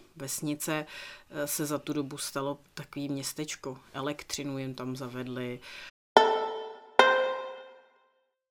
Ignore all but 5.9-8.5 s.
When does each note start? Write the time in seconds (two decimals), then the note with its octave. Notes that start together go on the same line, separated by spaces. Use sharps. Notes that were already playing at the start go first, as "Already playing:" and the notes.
6.17 A4
6.99 C5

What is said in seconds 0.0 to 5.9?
vesnice eh, se za tu dobu stalo takový městečko. Elektřinu jim tam zavedli,